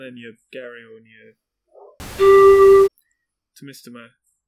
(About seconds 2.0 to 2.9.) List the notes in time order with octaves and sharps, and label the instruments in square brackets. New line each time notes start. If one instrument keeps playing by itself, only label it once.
[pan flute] G4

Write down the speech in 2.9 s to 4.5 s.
Tomistoma